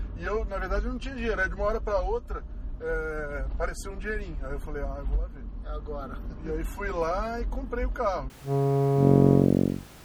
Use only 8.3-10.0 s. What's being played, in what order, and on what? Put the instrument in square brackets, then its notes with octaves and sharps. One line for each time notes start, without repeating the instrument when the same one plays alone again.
[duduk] C#3
[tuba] F#1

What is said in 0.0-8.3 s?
E eu, na verdade, eu não tinha dinheiro. De uma hora pra outra, é, apareceu um dinheirinho. Aí eu falei, ah, eu vou lá ver. É agora. E aí fui lá e comprei o carro.